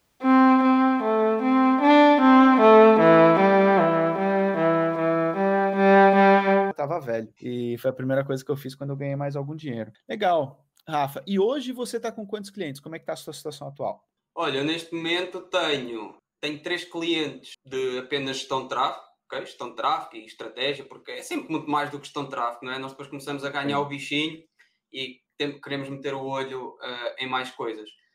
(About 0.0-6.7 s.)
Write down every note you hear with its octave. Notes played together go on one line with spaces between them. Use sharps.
C4
C4
A3
C4
D4
C4
A3
E3
G3
E3
G3
E3
E3
G3
G3
G3